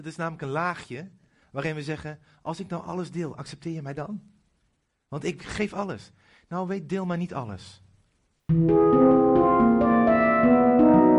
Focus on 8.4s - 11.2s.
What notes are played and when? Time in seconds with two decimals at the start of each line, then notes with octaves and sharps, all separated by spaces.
8.49 E3
8.69 G#4
8.93 C4
9.11 C4
9.36 F4
9.60 A#3
9.81 D5
10.07 E5
10.43 B3
10.79 D#4
10.94 F#3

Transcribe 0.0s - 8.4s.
Het is namelijk een laagje waarin we zeggen: Als ik nou alles deel, accepteer je mij dan? Want ik geef alles. Nou, weet, deel maar niet alles.